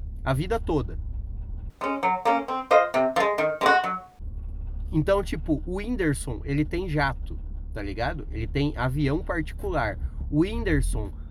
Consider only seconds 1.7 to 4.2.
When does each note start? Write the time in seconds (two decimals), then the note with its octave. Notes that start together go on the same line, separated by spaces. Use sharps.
1.81 G#3 C#4
2.03 F#3
2.25 A#3 C#4
2.48 C4
2.71 F4 C5 D#5
2.94 C3
3.16 F3
3.20 G#3
3.38 D#3
3.61 G#3 C4
3.66 F#4
3.84 F#3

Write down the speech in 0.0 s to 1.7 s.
a vida toda.